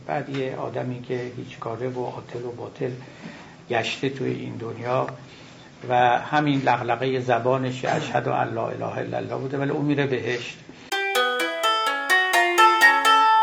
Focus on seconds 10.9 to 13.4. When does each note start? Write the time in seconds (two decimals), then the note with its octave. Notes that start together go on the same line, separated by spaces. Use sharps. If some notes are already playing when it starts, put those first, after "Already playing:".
10.92 G4
11.15 B3
11.40 E4
11.63 A4
11.87 C#4
12.10 F#4
12.33 F4 A#5
12.58 A4 A5
12.81 C#4 A#5
13.05 A4 A5